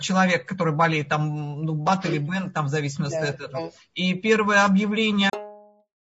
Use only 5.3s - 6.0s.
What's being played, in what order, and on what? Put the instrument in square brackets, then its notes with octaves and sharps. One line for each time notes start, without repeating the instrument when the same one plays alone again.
[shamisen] G#3